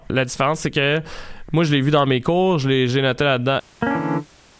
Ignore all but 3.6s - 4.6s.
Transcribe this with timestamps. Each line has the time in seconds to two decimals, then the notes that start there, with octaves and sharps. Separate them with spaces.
3.82 A#3
3.87 C#4
3.91 D4
3.95 E3
3.99 D3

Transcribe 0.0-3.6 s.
La différence, c'est que moi, je l'ai vu dans mes cours, je l'ai noté là-dedans.